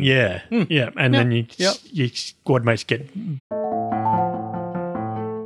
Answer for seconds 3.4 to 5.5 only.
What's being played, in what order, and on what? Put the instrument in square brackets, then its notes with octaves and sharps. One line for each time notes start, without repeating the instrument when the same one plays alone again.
[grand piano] A3 [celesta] D#5
[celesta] F#5
[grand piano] A2 [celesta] F5
[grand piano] A2 [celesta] F#5
[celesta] A5
[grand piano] F3 [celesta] F#5
[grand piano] A2
F3
F3
A2
A3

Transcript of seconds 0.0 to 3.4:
Yeah, yeah, and then you, Hmm. Yep. your squad mates get